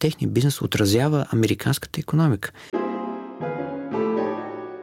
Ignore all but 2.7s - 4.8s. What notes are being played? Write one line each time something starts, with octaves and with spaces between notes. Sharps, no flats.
G3 A#3 C4 E4 G#4 C5
E2 G#4 B4 F5
C#4
A2 F3 G4 A4 B5
D#4 G4 C#5 D5 G5
F#4